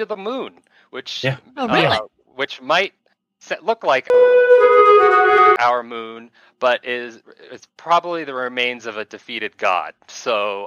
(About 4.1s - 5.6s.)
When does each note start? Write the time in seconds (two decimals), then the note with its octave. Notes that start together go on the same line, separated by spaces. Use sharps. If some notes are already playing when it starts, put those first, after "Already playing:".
Already playing: B4
4.49 B4
4.59 G#4
4.71 G#4
4.84 G#4
4.98 F#4
5.10 F#4
5.24 G#4
5.37 F#4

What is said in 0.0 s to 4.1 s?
to the moon, which Yeah. Oh, really? uh, which might se- look like